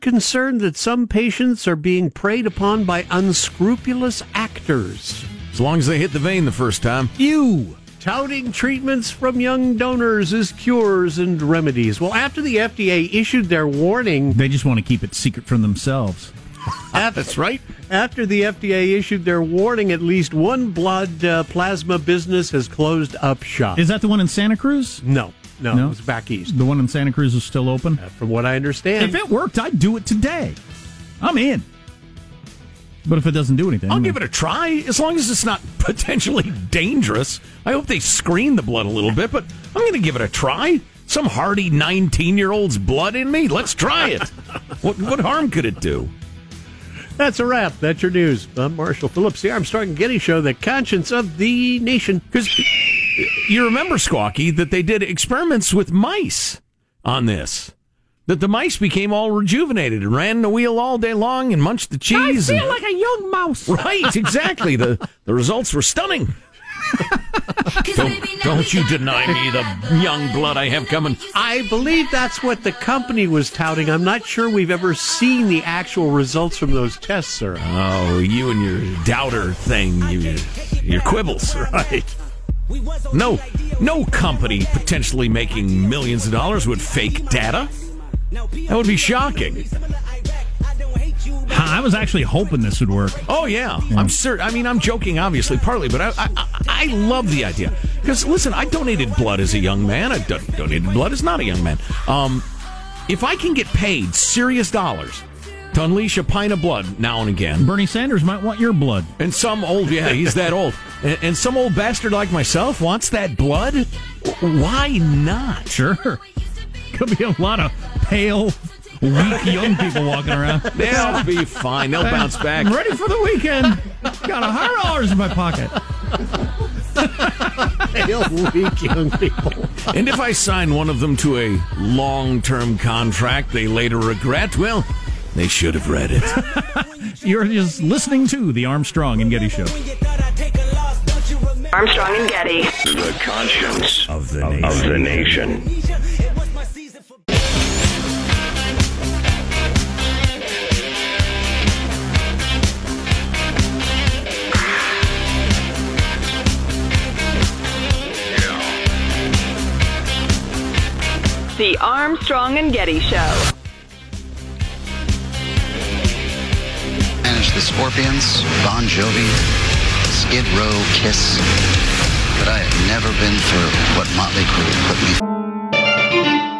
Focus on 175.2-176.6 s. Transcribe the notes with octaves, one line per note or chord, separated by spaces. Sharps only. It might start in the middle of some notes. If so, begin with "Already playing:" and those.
Already playing: G#3 A3
D5
F5
D5
F4
D4